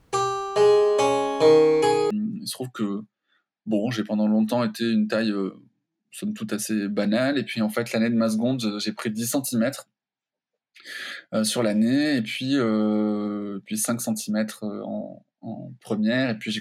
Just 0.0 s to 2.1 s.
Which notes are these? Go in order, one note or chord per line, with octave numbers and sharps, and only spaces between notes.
G4
G#3
C#4
D#3
G#4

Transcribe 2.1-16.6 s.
il se trouve que bon, j'ai pendant longtemps été une taille euh, somme toute assez banale. Et puis en fait, l'année de ma seconde, j'ai pris 10 cm euh, sur l'année, et puis euh, puis 5 cm en, en première, et puis j'ai